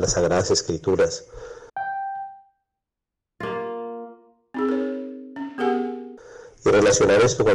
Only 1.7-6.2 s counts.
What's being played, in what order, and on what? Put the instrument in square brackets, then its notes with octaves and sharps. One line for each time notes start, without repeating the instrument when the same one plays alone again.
[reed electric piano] G5
[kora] A#3 F4
[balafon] C4 D#4 G#4
A#4 C#5
C#4
B3 G4 G#4 A#4 F#5 G#5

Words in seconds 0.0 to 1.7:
las Sagradas Escrituras